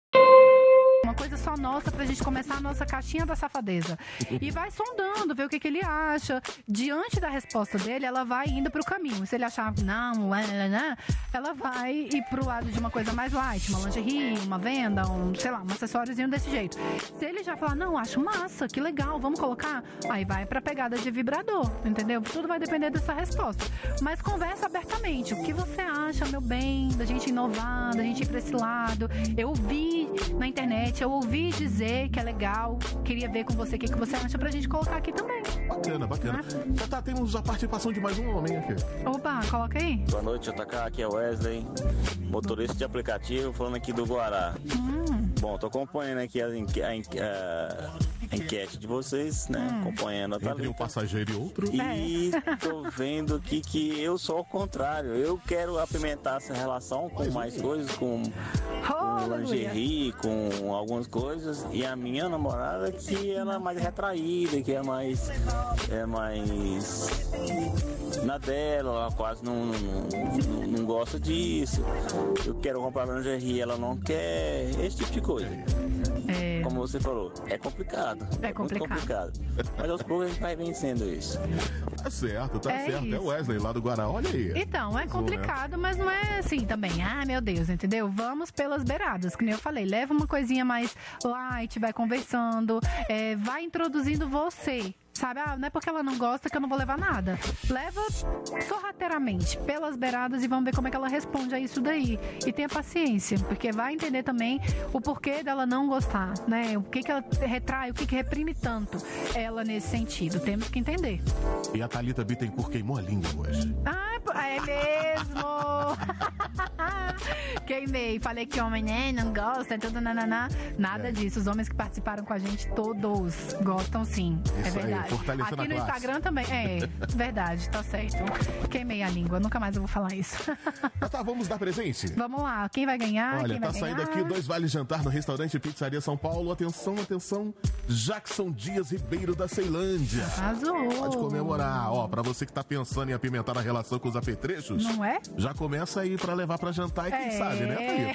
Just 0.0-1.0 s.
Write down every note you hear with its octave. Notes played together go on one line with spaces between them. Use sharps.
C5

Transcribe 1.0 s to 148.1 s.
uma coisa só nossa pra gente começar a nossa caixinha da safadeza? E vai sondando, ver o que, que ele acha. Diante da resposta dele, ela vai indo pro caminho. Se ele achar, não, é, é, ela vai ir pro lado de uma coisa mais light, uma lingerie, uma venda, um, sei lá, um acessóriozinho desse jeito. Se ele já falar, não, acho massa, que legal, vamos colocar, aí vai pra pegada de vibrador, entendeu? Tudo vai depender dessa resposta. Mas conversa abertamente. O que você acha, meu bem, da gente inovar, da gente ir pra esse lado? Eu ouvi na internet, eu ouvi dizer que é legal. Queria ver com você o que, que você acha pra gente colocar aqui também. Bacana, bacana. Tatá, temos a participação de mais um homem aqui. Opa, coloca aí. Boa noite, JK. Aqui é o Wesley, motorista de aplicativo, falando aqui do Guará. Bom, tô acompanhando aqui a, a a enquete de vocês, né? Acompanhando a Entre um passageiro e outro. E tô vendo aqui que eu sou ao contrário. Eu quero apimentar essa relação com mais coisas, com, com lingerie, com algumas coisas. E a minha namorada que ela é mais retraída, que é mais. É mais. Na dela, ela quase não, não, não, não gosta disso. Eu quero comprar lingerie, ela não quer. Esse tipo de coisa. Como você falou, é complicado. É complicado. complicado. Mas aos poucos a gente vai vencendo isso. Tá certo, tá É certo. É isso. o Wesley lá do Guará. Olha aí. Então, é complicado, mas não é assim também. Ah, meu Deus, entendeu? Vamos pelas beiradas, que nem eu falei. Leva uma coisinha mais light, vai conversando, é, vai introduzindo você. Sabe, ah, não é porque ela não gosta que eu não vou levar nada. Leva sorrateiramente pelas beiradas e vamos ver como é que ela responde a isso daí. E tenha paciência, porque vai entender também o porquê dela não gostar, né? O que, que ela retrai, o que, que reprime tanto ela nesse sentido. Temos que entender. E a Thalita Bittencourt queimou a língua hoje. Ah, é mesmo! Queimei. Falei que homem, né, não gosta, é tudo nananá. Nada É. disso. Os homens que participaram com a gente, todos gostam sim. é Isso aí, verdade. fortalecendo Aqui no classe. Instagram também. É, verdade, tá certo. Queimei a língua. Nunca mais eu vou falar isso. Tá, tá, vamos dar presente? Vamos lá. Quem vai ganhar? Olha, quem tá saindo ganhar? aqui dois vales jantar no restaurante Pizzaria São Paulo. Atenção, atenção. Jackson Dias Ribeiro da Ceilândia. Arrasou. Pode comemorar. Ó, pra você que tá pensando em apimentar a relação com os apetrechos. Não é? Já começa aí pra levar pra jantar e quem É. sabe, né,